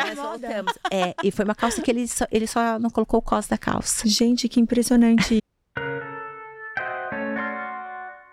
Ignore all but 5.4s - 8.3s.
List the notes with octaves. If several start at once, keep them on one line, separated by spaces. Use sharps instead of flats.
C#3 A#4 F#6
A4
F#4 C5 D#5 E5 G5
A3 C#4 A4 C#5
F#4 D5 C6 F6